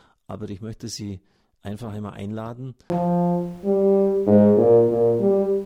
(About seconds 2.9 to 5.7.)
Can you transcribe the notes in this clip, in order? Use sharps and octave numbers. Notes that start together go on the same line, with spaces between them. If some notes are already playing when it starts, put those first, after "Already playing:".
Already playing: F3
G3
G#2
A#2
A#2
G3